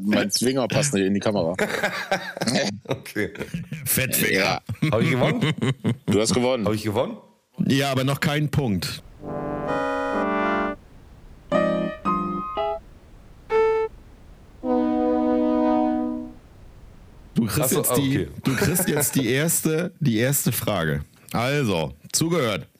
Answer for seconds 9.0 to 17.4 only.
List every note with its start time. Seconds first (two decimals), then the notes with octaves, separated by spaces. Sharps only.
9.23 E2 G2 D3
9.67 C#4 B4 D#5
10.12 G3 A3 D4
10.41 F4
11.52 F2 G#2 F3 D5 D#5
12.05 G2 F3 C6 D#6
12.57 G#4 E5
13.50 A4
14.65 B3 D#4